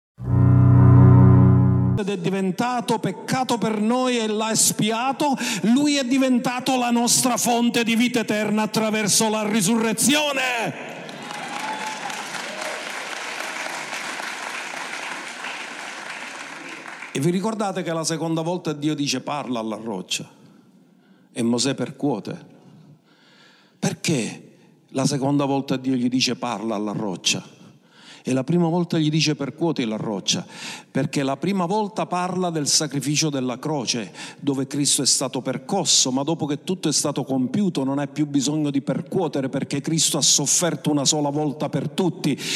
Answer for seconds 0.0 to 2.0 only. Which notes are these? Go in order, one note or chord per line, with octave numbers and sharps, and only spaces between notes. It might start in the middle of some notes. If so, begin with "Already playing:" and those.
B1 F#2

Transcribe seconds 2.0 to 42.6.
ed è diventato peccato per noi e l'ha espiato, lui è diventato la nostra fonte di vita eterna attraverso la risurrezione. E vi ricordate che la seconda volta Dio dice parla alla roccia? E Mosè percuote. Perché la seconda volta Dio gli dice parla alla roccia? E la prima volta gli dice percuoti la roccia, perché la prima volta parla del sacrificio della croce, dove Cristo è stato percosso, ma dopo che tutto è stato compiuto non hai più bisogno di percuotere perché Cristo ha sofferto una sola volta per tutti,